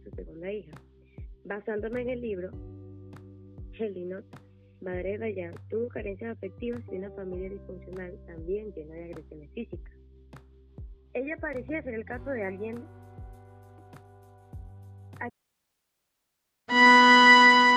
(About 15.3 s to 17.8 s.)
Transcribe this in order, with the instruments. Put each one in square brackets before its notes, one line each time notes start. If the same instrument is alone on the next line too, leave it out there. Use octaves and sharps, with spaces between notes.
[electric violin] B3 B5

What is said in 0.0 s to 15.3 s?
su segunda hija. Basándome en el libro, Helinot, madre de Dayan, tuvo carencias afectivas y una familia disfuncional también llena de agresiones físicas. Ella parecía ser el caso de alguien a